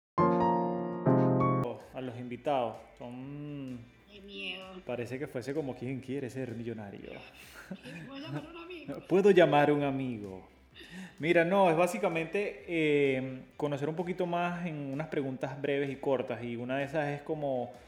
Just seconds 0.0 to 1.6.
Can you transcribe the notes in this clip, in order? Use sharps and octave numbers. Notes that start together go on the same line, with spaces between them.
F3 A#3 C#4 C6
A#5
C3 F3 G#3 C4 D#4
C#6